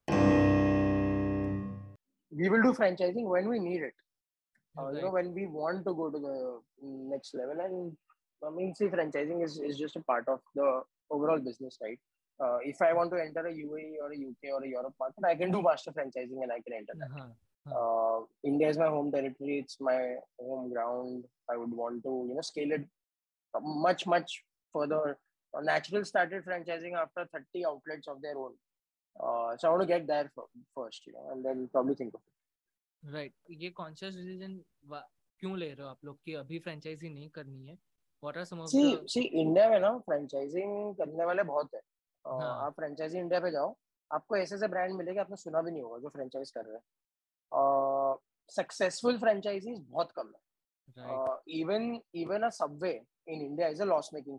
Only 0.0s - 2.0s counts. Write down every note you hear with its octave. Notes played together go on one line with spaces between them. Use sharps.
C2 G2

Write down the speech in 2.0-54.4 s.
we will do franchising when we need it. Uh, You know, when we want to go to the next level, and I mean, see, franchising is, is just a part of the overall business, right? Uh, if I want to enter a UAE or a UK or a Europe market, I can do master franchising and I can enter that. Uh-huh. Uh, India is my home territory. It's my home ground. I would want to, you know, scale it much, much further. Uh, Natural started franchising after 30 outlets of their own. Uh, so I want to get there first, you know, and then probably think of it. Right ये conscious decision क्यों ले रहे हो आप लोग कि अभी franchise नहीं करनी है what are some of see the see India में ना फ्रेंचाइजिंग करने वाले बहुत है अ, हाँ। आप फ्रेंचाइजी इंडिया पे जाओ आपको ऐसे ऐसे ब्रांड मिलेंगे आपने सुना भी नहीं होगा जो फ्रेंचाइज कर रहे हैं सक्सेसफुल फ्रेंचाइजीज बहुत कम है right even even a Subway in India is a loss-making